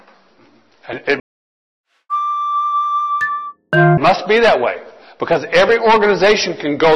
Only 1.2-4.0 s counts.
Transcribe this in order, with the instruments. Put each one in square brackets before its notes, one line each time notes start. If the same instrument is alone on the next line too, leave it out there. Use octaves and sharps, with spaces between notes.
[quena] D6
[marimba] A6
[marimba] D#3 G6 [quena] F4